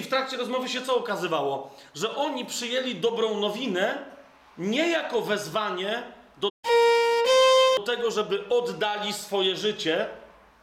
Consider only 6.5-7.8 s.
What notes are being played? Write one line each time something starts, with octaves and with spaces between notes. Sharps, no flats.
A#4
C5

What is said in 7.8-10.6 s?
tego, żeby oddali swoje życie